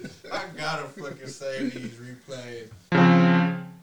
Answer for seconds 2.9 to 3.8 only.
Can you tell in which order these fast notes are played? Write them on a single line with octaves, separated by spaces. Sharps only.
F3 C#3 C4